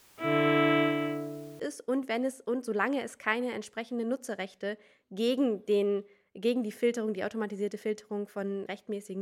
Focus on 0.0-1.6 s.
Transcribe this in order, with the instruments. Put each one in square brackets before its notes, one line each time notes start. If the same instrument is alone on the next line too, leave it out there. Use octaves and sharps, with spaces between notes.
[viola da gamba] D3 E4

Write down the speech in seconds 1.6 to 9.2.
ist und wenn es und solange es keine entsprechenden Nutzerrechte gegen den gegen die Filterung, die automatisierte Filterung von rechtmäßigen